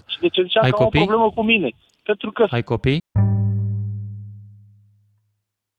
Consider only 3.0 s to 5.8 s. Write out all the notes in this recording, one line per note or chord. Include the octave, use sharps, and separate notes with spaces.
G#2 G3